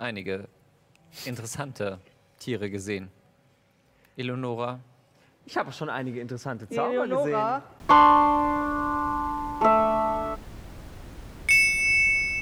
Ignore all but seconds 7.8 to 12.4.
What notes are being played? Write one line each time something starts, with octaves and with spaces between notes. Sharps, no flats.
D4 C6 C#6
A3 E5
C#7 E7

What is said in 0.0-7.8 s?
einige interessante Tiere gesehen. Eleonora, ich habe schon einige interessante Zauber Eleonora